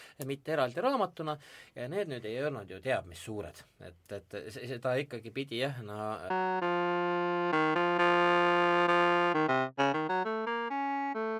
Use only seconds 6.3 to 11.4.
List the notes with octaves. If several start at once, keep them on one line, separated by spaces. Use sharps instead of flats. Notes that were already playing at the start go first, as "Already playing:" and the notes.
Already playing: F#3
F3
D#3
F3
F3
F3
D#3
C3
C#3
D#3
F#3
A3
A#3
C#4
A3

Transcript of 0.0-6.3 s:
mitte eraldi raamatuna ja need nüüd ei olnud ju teab mis suured. et, et seda ikkagi pidi jah, no